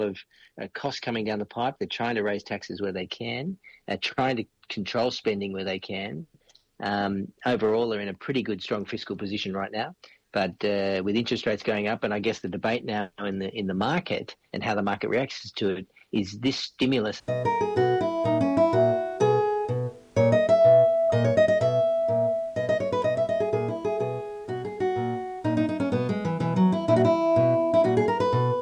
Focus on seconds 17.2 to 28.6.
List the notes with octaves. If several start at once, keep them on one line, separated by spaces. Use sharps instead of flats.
B2 D#5
A#4
G#4
B2 F#4
E4
A#2 D#4
C#4
E4
A#2 F#4
B2 G#4
B2
A#2 C#5
D#5
E5
B2
A#2 D#5
C#5
D#5
D#5
B2 E5
A#2
B2 D#5
D#5
C#5
B4
B2 D#5
E5
D#5
G#4
A#2 G#4
E4
G#4
B2 G#4
B2 F#4
G#4
F#4
A#2
A#2 D#4
D#4
D#4
C#4
B2 B3
G#3
E3
B2 E3
F#3
E4
A#2 E4
F#4
E4
B2
E4
A#2 F#4
G#4
A#4
B4
B2